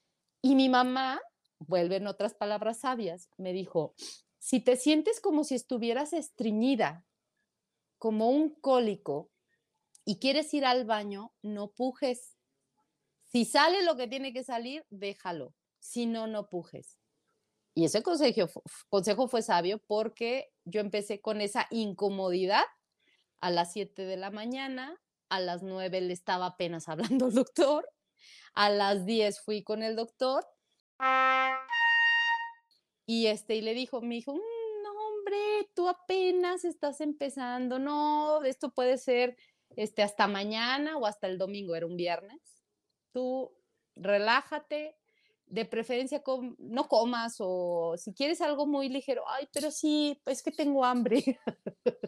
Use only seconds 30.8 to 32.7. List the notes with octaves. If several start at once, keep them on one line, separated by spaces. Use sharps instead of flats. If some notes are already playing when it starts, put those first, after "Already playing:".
C4
A#5